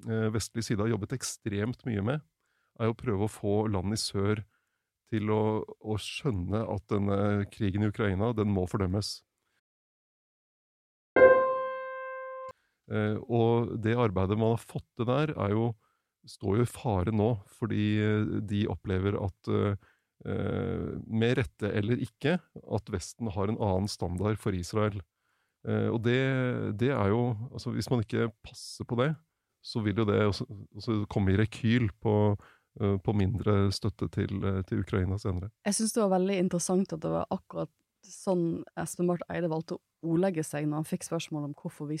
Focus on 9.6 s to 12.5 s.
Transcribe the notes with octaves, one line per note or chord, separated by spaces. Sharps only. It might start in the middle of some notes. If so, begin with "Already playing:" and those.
C5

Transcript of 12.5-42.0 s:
Eh, og det arbeidet man har fått til der, er jo, står jo i fare nå, fordi eh, de opplever at eh, eh, med rette eller ikke, at Vesten har en annen standard for Israel. Eh, og det, det er jo altså Hvis man ikke passer på det, så vil jo det også, også komme i rekyl på, eh, på mindre støtte til, til Ukraina senere. Jeg syns det var veldig interessant at det var akkurat sånn Espen Barth Eide valgte å ordlegge seg når han fikk spørsmål om hvorfor vi